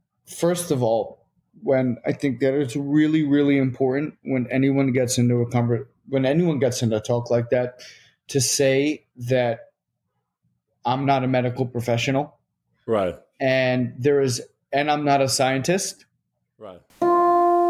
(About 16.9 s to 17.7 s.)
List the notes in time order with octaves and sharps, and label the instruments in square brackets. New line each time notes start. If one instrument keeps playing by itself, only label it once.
[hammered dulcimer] F4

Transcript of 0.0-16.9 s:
first of all, when I think that it's really, really important when anyone gets into a conver- when anyone gets into a talk like that, to say that I'm not a medical professional, right? And there is, and I'm not a scientist, right?